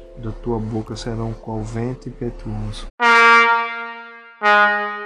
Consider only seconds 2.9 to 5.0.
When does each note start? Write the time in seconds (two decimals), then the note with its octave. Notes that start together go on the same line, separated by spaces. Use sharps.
3.01 A#3
4.43 G#3